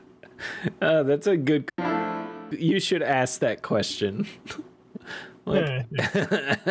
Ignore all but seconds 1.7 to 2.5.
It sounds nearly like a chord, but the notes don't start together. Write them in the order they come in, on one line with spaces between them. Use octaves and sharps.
F3 D4 E4 A4 A3